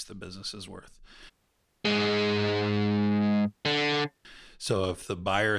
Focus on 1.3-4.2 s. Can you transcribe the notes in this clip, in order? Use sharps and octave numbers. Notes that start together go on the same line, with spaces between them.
G#2 G#3
D3